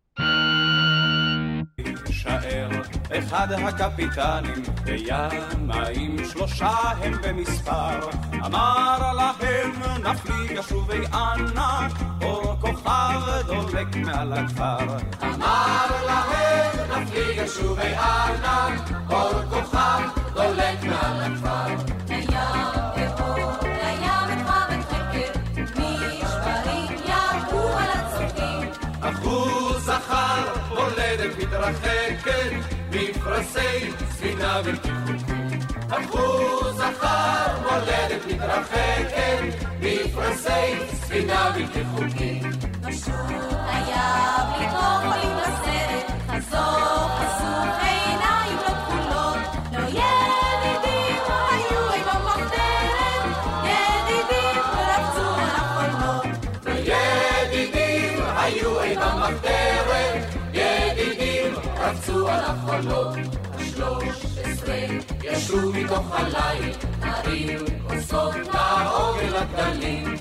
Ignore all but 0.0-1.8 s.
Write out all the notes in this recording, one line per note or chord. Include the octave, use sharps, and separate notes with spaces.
D#2 D#3 F6 F#6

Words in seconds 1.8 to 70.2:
יישאר אחד הקפיטנים בימאים שלושה הם במספר. אמר להם נפליג שובי ענק אור כוכב דולק מעל הכפר. אמר להם נפליג שובי ענק ספינה בלתי חוקית אחוז זכר מולדת מתרחקת מפרשי ספינה בלתי חוקית היה בלי חולים לסרט, חזור חשוף עיניים לא כחולות, לא ידידים היו עם המחתרת, ידידים רצו על החולמות. וידידים היו עם המחתרת ידידים רצו על השלוש עשרה ישבו מתוך הליל נרים כוסות לעוגן הגדלים.